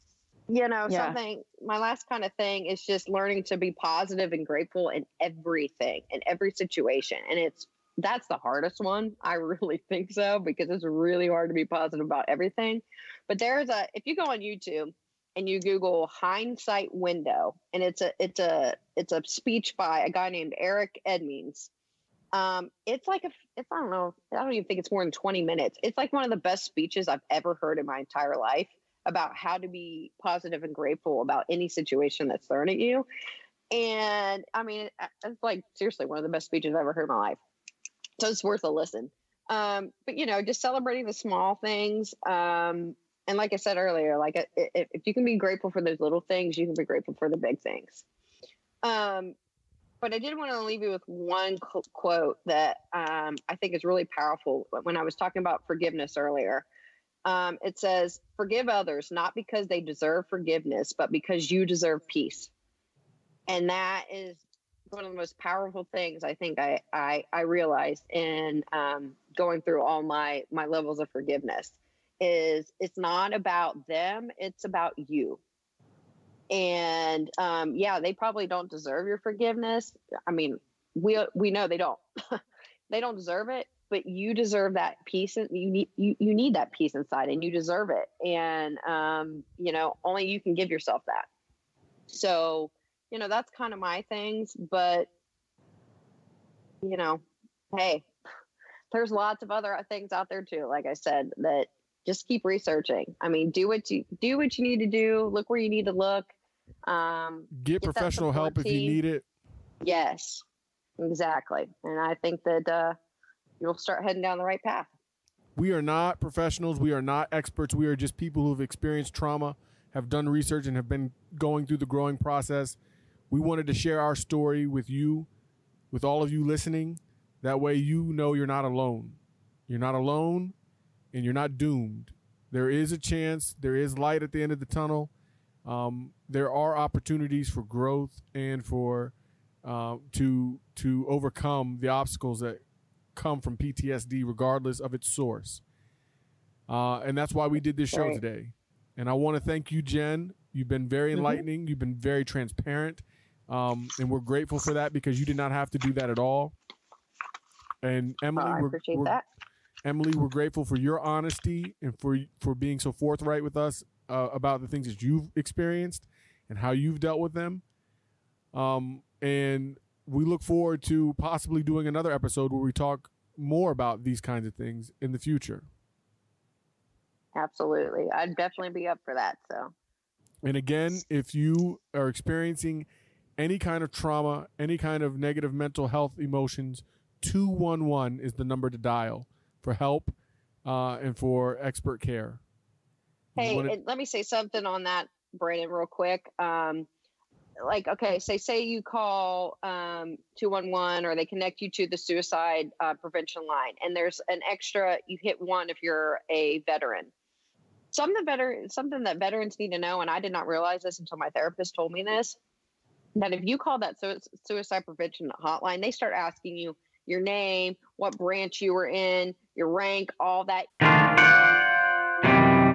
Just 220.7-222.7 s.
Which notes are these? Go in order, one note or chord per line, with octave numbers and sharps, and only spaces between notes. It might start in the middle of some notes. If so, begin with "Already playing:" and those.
D#3 F3 G#3 A3 D4 F4
F4 C5 D5 F#5
F#2 C3 D#3 E3 G3